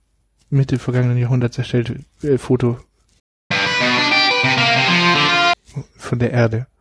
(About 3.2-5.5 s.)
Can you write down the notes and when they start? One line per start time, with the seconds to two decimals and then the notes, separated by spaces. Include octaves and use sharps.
3.51 G2
3.66 B4
3.81 B2
3.98 D4
4.12 G4
4.31 B4
4.44 C3
4.57 A#3
4.76 C3
4.87 F3
5.15 D3
5.28 F4